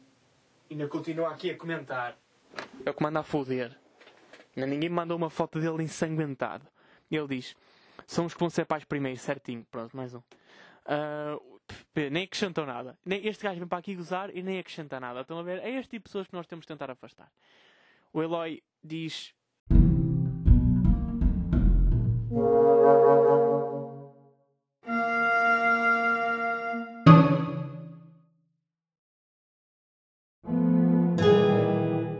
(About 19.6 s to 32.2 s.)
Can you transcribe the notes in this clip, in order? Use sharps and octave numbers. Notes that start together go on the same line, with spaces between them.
C3 E3
B2 F#3
A#3
F2
F1
A#1
C#3 A#3
A#3 F5
C#3 E3 D4 C#5 D#6
F3 A3 B3
A#2 D#3 E3 G3 G#4